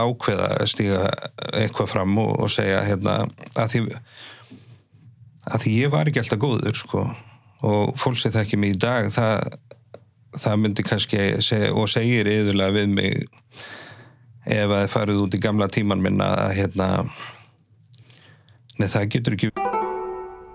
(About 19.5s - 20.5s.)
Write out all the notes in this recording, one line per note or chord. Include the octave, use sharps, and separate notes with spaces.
G4
B4
A4
F#4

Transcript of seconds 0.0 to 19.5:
ákveða að stíga eitthvað fram og, og segja hérna að því að því ég var ekki alltaf góður sko. Og fólk sem þekki mig í dag það, það myndi kannski segja, og segir yðurlega við mig ef að það farið út í gamla tíman minna að hérna nei það getur ekki